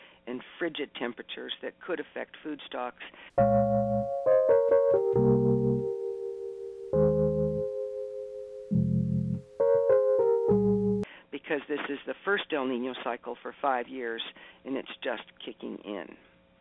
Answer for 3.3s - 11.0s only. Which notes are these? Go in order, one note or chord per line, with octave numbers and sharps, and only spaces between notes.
C2 A#2 G#3 C#5 F5
C5 D#5
A#4 C#5
A#4 C#5
G4 A#4
C2 C3 G3 A#3 G4 A#4
D#2 D#3 G#3 G#4 C5
F2 C3 F3 G#3
A#4 C#5
G#4 C5
G4 A#4
C2 A#2 G3 G#4